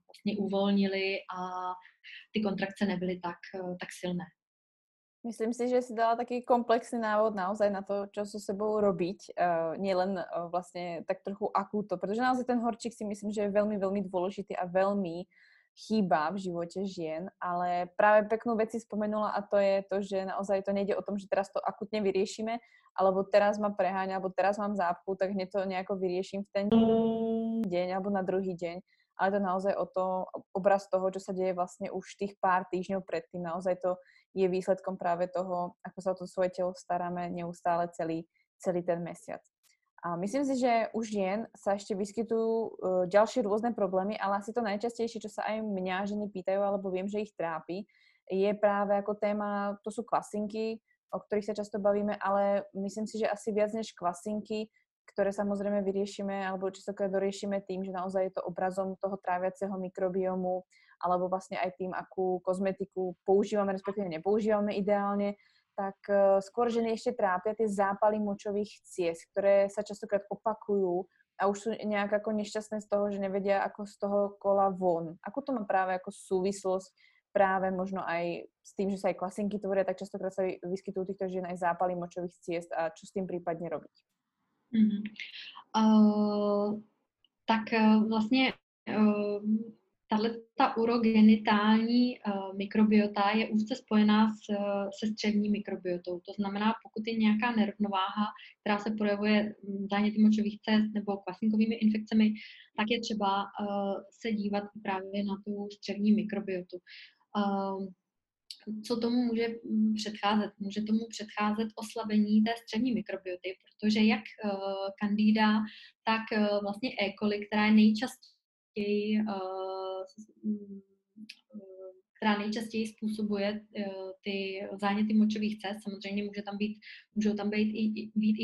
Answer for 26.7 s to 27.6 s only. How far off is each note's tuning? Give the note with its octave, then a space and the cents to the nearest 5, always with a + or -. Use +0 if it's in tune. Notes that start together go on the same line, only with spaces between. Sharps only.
A3 +45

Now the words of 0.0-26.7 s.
vlastně uvolnili a ty kontrakce nebyly tak, eh, tak silné. Myslím si, že si dala taký komplexný návod naozaj na to, čo so sebou robiť, nielen vlastne tak trochu akúto, pretože naozaj ten horčík si myslím, že je veľmi, veľmi dôležitý a veľmi chýba v živote žien, ale práve peknú veci spomenula a to je to, že naozaj to nejde o tom, že teraz to akutne vyriešime, alebo teraz ma preháňa, alebo teraz mám zápku, tak hneď to nejako vyrieším v ten